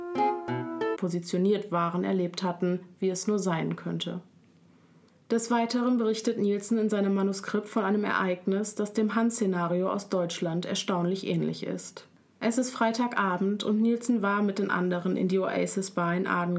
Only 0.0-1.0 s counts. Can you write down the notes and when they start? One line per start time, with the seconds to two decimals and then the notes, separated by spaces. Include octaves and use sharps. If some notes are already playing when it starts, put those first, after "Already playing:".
Already playing: F4
0.15 C4 G#4
0.48 B2 E4
0.81 A4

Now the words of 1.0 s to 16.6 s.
positioniert waren, erlebt hatten, wie es nur sein könnte. Des Weiteren berichtet Nielsen in seinem Manuskript von einem Ereignis, das dem Hans-Szenario aus Deutschland erstaunlich ähnlich ist. Es ist Freitagabend und Nielsen war mit den anderen in die Oasis Bar in Aden